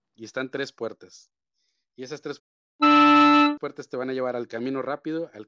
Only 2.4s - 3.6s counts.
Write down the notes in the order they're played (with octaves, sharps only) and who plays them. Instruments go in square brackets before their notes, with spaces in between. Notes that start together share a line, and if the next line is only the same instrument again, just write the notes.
[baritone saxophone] D4 [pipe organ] E6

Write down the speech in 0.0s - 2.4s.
y están tres puertas. Y esas tres